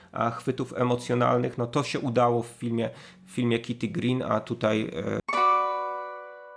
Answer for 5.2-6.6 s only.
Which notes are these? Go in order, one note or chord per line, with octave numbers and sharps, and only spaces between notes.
C#6
F#4 B4 D5 D6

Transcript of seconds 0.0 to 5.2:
chwytów emocjonalnych. No to się udało w filmie, w filmie Kitty Green, a tutaj,